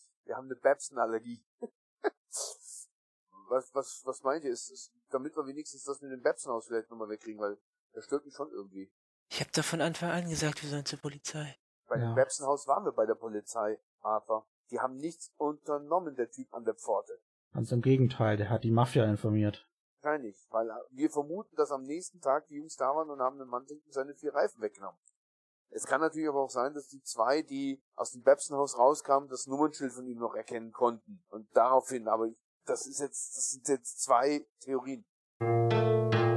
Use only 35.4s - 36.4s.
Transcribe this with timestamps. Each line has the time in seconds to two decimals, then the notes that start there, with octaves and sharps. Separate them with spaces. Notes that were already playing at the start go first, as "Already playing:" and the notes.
Already playing: A#2
35.71 A3
36.12 A#2